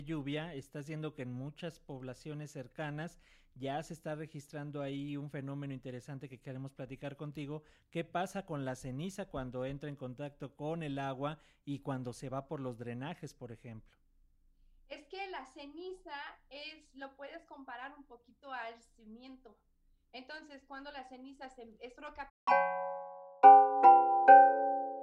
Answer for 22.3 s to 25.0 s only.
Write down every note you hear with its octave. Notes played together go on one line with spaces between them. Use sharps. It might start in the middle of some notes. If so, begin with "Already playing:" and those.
C#5 F#5 G#5 A5 B5 C#6
C#4 G#4 C5 G5 B5
F4 B4 G5 B5
C#4 A4 C5 C#5 G5 A5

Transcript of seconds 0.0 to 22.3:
lluvia, está haciendo que en muchas poblaciones cercanas ya se está registrando ahí un fenómeno interesante que queremos platicar contigo. ¿Qué pasa con la ceniza cuando entra en contacto con el agua y cuando se va por los drenajes, por ejemplo? Es que la ceniza es, lo puedes comparar un poquito al cimiento entonces, cuando la ceniza es roca